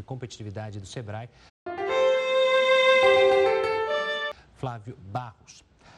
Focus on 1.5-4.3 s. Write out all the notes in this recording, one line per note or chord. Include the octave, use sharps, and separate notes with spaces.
F4
G4
A4 C5
C5
G4
G4
G4
A4
A4
D5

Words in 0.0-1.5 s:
competitividade do Sebrae,